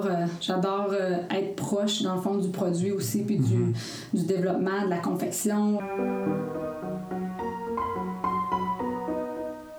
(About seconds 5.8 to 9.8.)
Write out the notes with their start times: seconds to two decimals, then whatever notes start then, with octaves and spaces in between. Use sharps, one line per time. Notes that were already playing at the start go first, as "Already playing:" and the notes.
Already playing: G3
5.99 B3
6.26 D#3
6.54 D#4
6.82 F#3
7.11 F#3
7.39 A#3 A#5
7.67 A#3
7.77 C6
7.81 B5
7.96 F#3
8.24 F#3 C6
8.52 F#3 B5
8.79 B3 A#5
9.08 D#4
9.37 D#4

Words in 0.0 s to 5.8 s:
euh, j'adore euh, être proche dans le fond du produit aussi, puis du, du développement, de la confection,